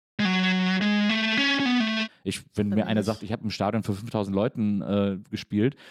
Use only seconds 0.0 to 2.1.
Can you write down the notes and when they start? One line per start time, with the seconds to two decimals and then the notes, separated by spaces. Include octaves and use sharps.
0.19 G#3
0.25 F#3
0.81 G#3
1.09 A3
1.37 C#4
1.60 C#4
1.65 B3
1.80 A3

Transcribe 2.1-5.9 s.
ich, wenn mir einer sagt, ich habe im Stadion für 5000 Leuten äh, gespielt